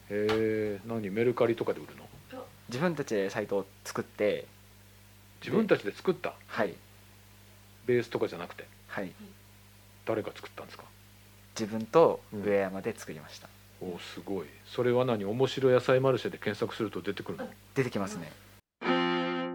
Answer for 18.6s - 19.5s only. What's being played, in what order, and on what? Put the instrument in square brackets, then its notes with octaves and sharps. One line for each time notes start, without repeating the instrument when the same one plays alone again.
[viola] F3 C4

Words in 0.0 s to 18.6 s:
へえ何？メルカリとかで売るの？自分たちでサイトを作って。自分たちで作った？はい。ベースとかじゃなくて？はい。誰が作ったんですか？自分とうん。上山で作りました、おおすごい。それは何？面白野菜マルシェで検索すると出てくるの？出てきますね。